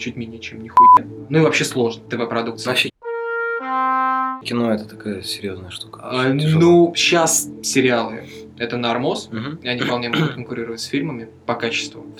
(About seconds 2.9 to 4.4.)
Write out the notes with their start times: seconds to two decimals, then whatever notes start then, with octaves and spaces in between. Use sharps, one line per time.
3.04 A#4
3.60 C4